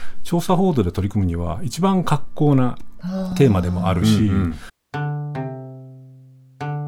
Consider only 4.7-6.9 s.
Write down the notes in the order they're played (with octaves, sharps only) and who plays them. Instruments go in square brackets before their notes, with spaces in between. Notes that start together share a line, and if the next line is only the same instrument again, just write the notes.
[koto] D3
C3
D3